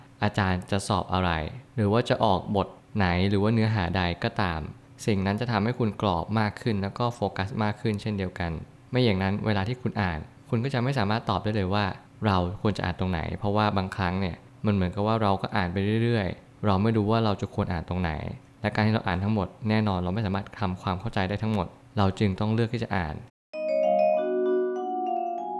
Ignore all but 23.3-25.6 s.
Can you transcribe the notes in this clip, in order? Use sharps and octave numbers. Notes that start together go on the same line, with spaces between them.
G3 B3 D#4 D#5
C#5
G3 B3 D#4 F5
D#5
B3 D4 F#4
B3 D4 F#4
A#3 D4 F4 F#5
A#3 D4 F4 F5
E5
F#5
F#3 B3 D#4 F#4 G#5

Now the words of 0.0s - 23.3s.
อาจารย์จะสอบอะไรหรือว่าจะออกบทไหนหรือว่าเนื้อหาใดก็ตามสิ่งนั้นจะทำให้คุณกรอบมากขึ้น แล้วก็โฟกัสมากขึ้นเช่นเดียวกันไม่อย่างนั้นเวลาที่คุณอ่าน คุณก็จะไม่สามารถตอบได้เลยว่าเราควรจะอ่านตรงไหน เพราะว่าบางครั้งเนี่ยมันเหมือนกับว่าเราก็อ่านไปเรื่อยๆ เราไม่รู้ว่าเราจะควรอ่านตรงไหนและการที่เราอ่านทั้งหมดแน่นอนเราไม่สามารถทำความเข้าใจได้ทั้งหมด เราจึงต้องเลือกที่จะอ่าน